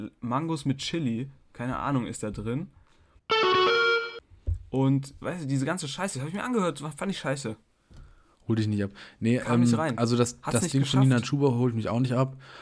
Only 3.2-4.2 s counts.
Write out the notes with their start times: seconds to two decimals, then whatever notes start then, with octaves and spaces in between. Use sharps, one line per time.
3.31 A4
3.43 F#4
3.55 F#4
3.67 A#4